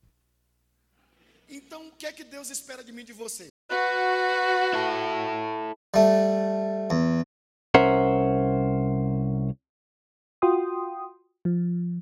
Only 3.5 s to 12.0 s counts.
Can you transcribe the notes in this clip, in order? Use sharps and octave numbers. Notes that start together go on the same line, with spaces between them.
F#4 B4
E4 A4
G3 A3
E2
C2 C#4 A#4 C5 E5 F#5
F4 F#4 G5 C6 D#6
F3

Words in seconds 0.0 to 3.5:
Então, o que é que Deus espera de mim de você?